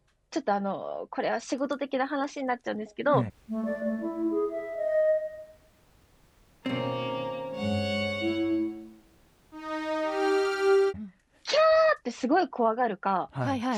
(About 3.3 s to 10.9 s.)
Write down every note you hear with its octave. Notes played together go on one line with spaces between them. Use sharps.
A3
D5
A3
E4
G#4
E5
D#5
B2 D#3 A#3 C4 C#4
G2 G#3 C#5 F#5
A3 E4
D#4
G4 F6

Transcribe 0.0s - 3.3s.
ちょっとあの、これは仕事的な話になっちゃうんですけど、ね。